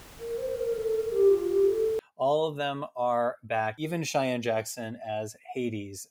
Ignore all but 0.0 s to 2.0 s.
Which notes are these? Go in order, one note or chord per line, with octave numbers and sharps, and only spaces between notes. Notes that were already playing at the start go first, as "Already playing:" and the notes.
A#4
C5
A#4
A4
A#4
G4
F4
G4
A4